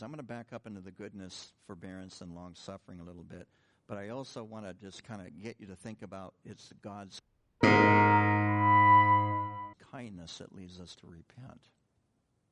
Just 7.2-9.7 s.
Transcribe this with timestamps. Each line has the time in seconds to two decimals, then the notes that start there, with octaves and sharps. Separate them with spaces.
7.63 G#2 A#4
8.46 B5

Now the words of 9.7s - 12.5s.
kindness that leads us to repent.